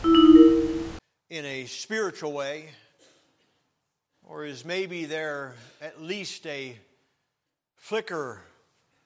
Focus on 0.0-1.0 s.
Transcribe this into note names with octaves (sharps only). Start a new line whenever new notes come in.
E4
D#4
E4
A#4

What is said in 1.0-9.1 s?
in a spiritual way? Or is maybe there at least a flicker